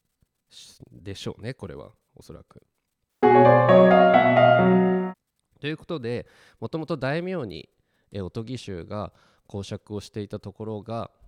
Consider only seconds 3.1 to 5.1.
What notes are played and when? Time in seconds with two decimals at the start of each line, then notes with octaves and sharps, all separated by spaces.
3.23 B2 F#4 G#4
3.35 C#5
3.45 C5 D5
3.68 F#3 C#5 D#5
3.91 D#5 F5
4.14 B2 E5 F#5
4.36 D#5 F5
4.59 F#3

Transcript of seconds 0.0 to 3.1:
しでしょうねこれはおそらく。